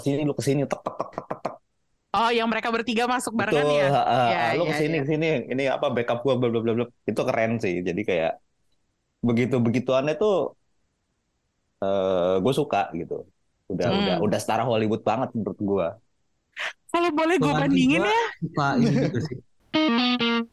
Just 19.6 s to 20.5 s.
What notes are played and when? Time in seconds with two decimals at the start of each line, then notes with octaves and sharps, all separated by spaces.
19.75 D#4
19.88 A#3
19.98 B3
20.20 A#3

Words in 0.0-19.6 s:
sini lu ke sini tek tek tek tek tek tek Oh, yang mereka bertiga masuk barengan betul ya. ha, Ya, lu ya, ke sini ya. ke sini ini apa backup gua bla bla bla bla itu keren sih jadi kayak begitu begituannya tuh eh gue suka gitu udah Hmm. udah udah setara Hollywood banget menurut gua Kalau boleh gue bandingin gua ya. Suka ini juga sih.